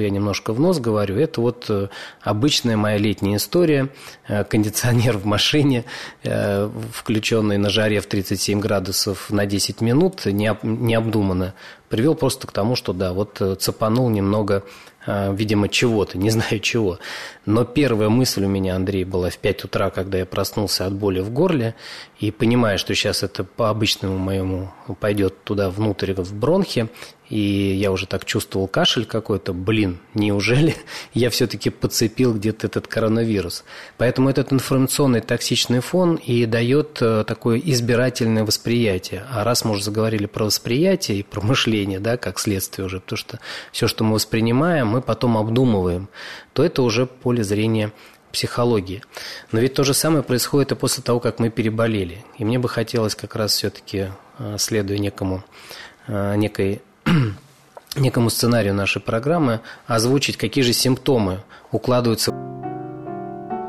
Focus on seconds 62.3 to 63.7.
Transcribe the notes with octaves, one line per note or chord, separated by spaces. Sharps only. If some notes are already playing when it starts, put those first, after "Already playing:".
Already playing: C3 G3 F4
D#3 F#4
G3 F4
A3 F#4